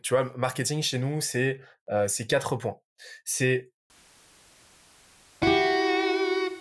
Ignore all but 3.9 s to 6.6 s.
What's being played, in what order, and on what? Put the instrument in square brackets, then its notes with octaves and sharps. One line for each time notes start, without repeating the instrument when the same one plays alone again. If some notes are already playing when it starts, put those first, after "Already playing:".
[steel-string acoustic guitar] E4 G4 [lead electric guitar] F#4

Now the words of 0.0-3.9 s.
Tu vois, marketing chez nous, c'est euh, c'est quatre points. C'est